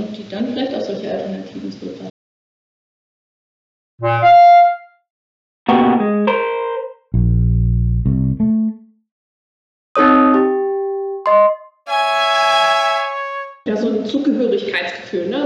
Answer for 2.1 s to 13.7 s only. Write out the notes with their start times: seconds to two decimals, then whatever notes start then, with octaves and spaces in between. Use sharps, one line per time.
4.02 A#2
4.23 F5
5.69 A#2 C#3 B3 F#4 G4 A#4
6.00 G#3
6.27 A#4 C5
7.14 A#1
8.06 C2
8.40 A3
9.96 C4 D#4 A4 C#5 D#6
10.34 G4
11.26 D#5 C6
11.89 C#5 E5 G#5 G#6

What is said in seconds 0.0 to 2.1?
Und die dann vielleicht auch solche Alternativen zurückgreifen.